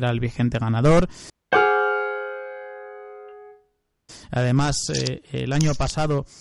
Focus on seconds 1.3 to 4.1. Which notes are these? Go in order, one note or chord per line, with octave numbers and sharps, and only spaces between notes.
G#4 C5 F#5 D6 F6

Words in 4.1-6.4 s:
Además, eh, el año pasado